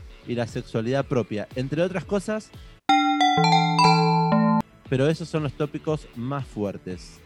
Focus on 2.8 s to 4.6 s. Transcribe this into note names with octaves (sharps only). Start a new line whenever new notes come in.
D4 G5
F#5
E3
A5
G5
B5
E3 A5
A3